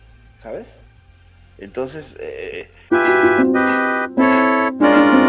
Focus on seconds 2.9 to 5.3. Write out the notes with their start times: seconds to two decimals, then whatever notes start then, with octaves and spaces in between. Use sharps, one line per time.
2.91 F4 G4 B4 E5 G#5
3.08 F#4
3.23 F4
3.38 C4
3.54 G4 B4 D#5
4.17 C4 E4 A4 C#5
4.80 G#3 C#4 D4 F4 A#4 D5
4.96 D4
5.12 C4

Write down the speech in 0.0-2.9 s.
¿Sabes? Entonces, eh,